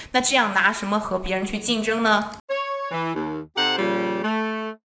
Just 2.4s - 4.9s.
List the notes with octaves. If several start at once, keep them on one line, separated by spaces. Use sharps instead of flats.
C#5
E3
D#2
C3 D#4 G4 A4 C5 F#5
A#2 C#3 F3 G3
A3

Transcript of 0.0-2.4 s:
那这样拿什么和别人去竞争呢？